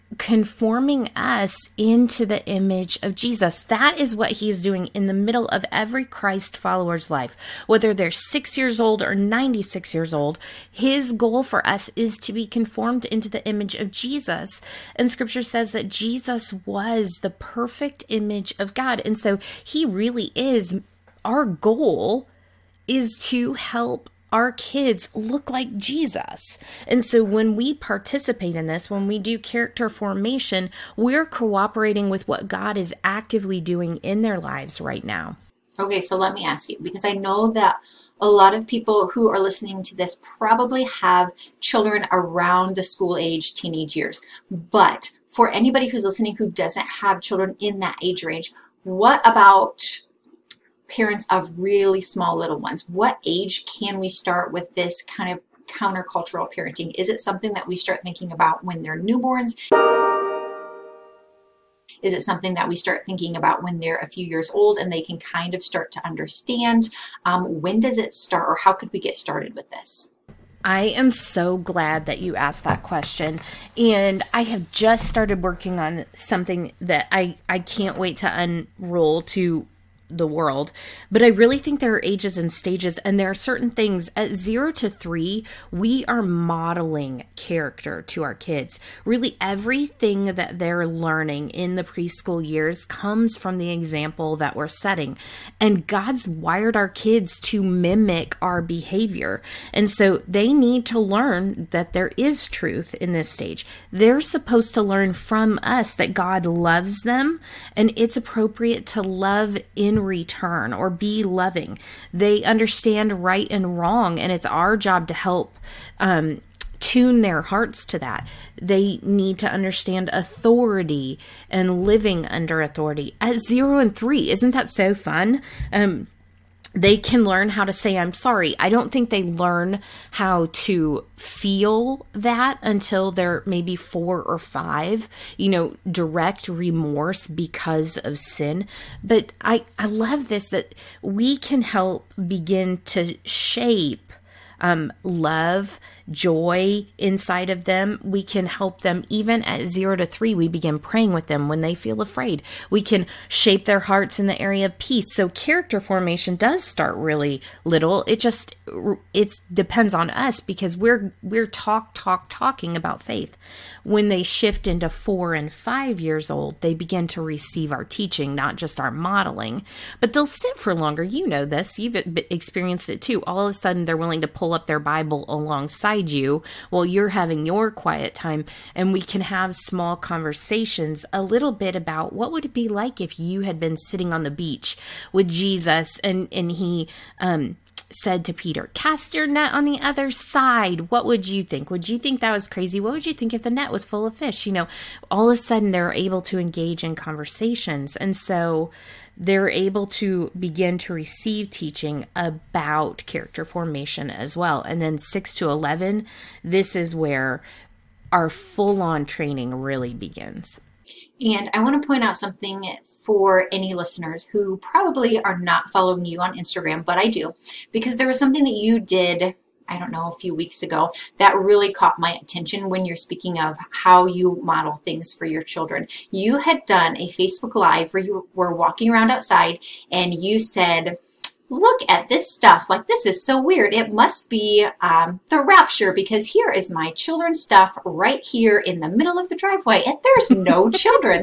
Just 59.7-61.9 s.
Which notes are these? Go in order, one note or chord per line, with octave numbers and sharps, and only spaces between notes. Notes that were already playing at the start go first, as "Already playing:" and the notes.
G4 A#4 D#5 A#5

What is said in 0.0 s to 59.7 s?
conforming us into the image of Jesus. That is what he's doing in the middle of every Christ follower's life. Whether they're 6 years old or 96 years old, his goal for us is to be conformed into the image of Jesus. And scripture says that Jesus was the perfect image of God. And so he really is our goal is to help our kids look like Jesus. And so when we participate in this, when we do character formation, we're cooperating with what God is actively doing in their lives right now. Okay, so let me ask you because I know that a lot of people who are listening to this probably have children around the school age, teenage years. But for anybody who's listening who doesn't have children in that age range, what about parents of really small little ones. What age can we start with this kind of countercultural parenting? Is it something that we start thinking about when they're newborns?